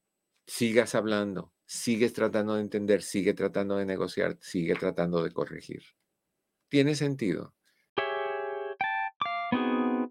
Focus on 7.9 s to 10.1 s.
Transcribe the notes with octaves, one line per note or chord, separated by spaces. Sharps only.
G4 G#4 C#5 E5
G5 A5
F5 D6
B3 C4 D#4 F#4 G#4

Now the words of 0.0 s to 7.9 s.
Sigas hablando, sigues tratando de entender, sigue tratando de negociar, sigue tratando de corregir. Tiene sentido